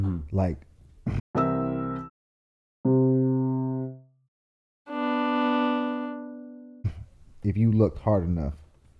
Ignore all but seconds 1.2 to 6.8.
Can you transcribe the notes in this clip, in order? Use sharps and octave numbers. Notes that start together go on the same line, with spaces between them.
C2 E3 C4 A#4 E5 E6
C3
B3 D4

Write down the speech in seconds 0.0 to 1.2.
Like,